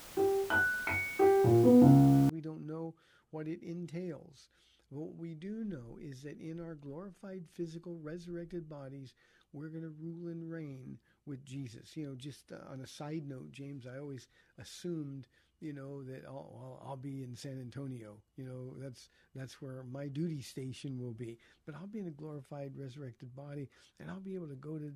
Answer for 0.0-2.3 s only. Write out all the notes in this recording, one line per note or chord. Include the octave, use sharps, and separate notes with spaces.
G4
F#6
C#7
G4
A#2
B3
C#2